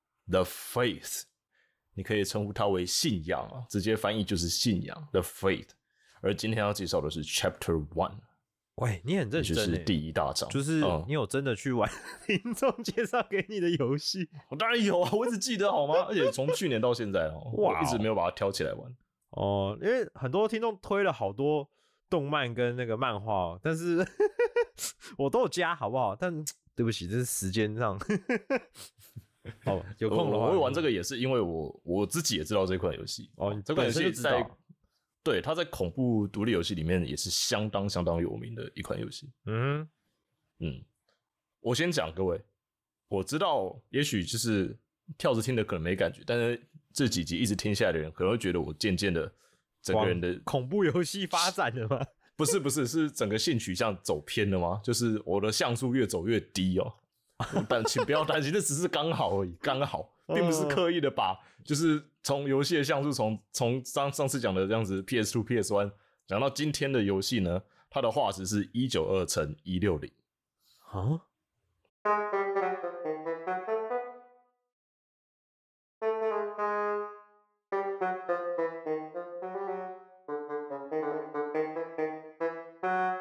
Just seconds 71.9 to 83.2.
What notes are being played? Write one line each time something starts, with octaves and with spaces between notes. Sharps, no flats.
G#3
G3
G3
F#3
F3
D#3
E3
F#3
A3
B3
A3
A3
G#3
G#3
G3
F#3
F3
E3
D#3
F3
F#3
G3
F#3
D3
D3
C#3
D#3
D3
D#3
D3
D#3
E3
D#3
E3
F#3